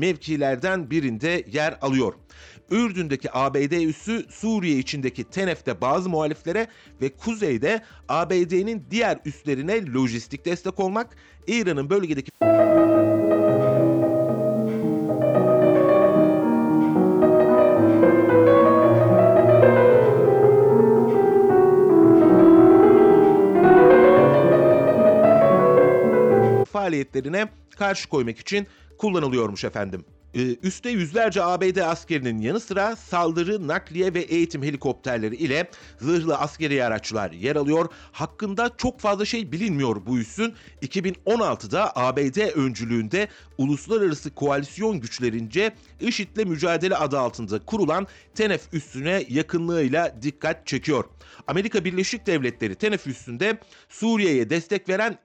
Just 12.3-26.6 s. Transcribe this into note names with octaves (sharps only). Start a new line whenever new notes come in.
A2 E5
D#5
E3
D#5
A2 D#5
G#3
D#5
C3 D#5
E3 D5
C3 D#5
A3 D#5
A3
D#3
C3 D#5
D5
F#3 D#5
D#5
D#3 D5
C#5
G3 D5
D#5
D#3
A#3
D#3
F#3
D#3 D#5
D#5
B3
D5
A2
F3 C5
A2 B4
C#5
A#3
D#5
A#2 D5
D#5
F#3
E5
A#2 D#5
D5
A#3 C5
B4
C3 A4
G#4
F3
G4
C3 G#4
A4
A#3
A4
B3 G#4
G4
F3
G4
D3 F#4
G#3
E4
B2 E4
D#4
F#3
E4
B2
G4
A#3 G#4
G4
D#3
G3
F4
D#3 F#4
B4
A#3 C5
C#5
C#3 D5
D5
F3
D#5
C#3 D5
D#5
A3
D#5
D3 E5
C#5
F#3
B4
D3 C5
A3
B4
A#2 G4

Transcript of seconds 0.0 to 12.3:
mevkilerden birinde yer alıyor. Ürdün'deki ABD üssü Suriye içindeki Tenef'te bazı muhaliflere ve kuzeyde ABD'nin diğer üslerine lojistik destek olmak, İran'ın bölgedeki